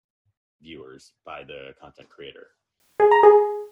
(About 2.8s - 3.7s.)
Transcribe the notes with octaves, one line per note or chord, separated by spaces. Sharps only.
G#4
A#5
G#4